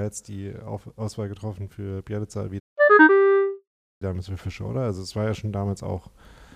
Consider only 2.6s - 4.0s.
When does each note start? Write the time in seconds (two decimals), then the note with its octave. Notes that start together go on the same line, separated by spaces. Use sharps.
2.80 D5
2.89 G#4
2.99 D#4
3.09 G4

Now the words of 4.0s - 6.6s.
damals für Fischer, oder? Also es war ja schon damals auch,